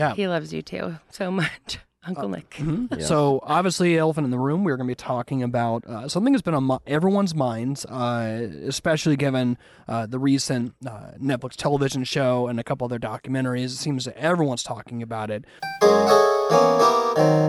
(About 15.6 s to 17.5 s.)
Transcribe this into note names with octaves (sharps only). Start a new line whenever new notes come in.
G5
F#2 F#3 G#3 G#4 C6
G#4 A4 C#5 D#5 E5 F#5
E3 A#3 B3 C#4
A#3 B3 E4 G4 A#4
D#3 F#3 C4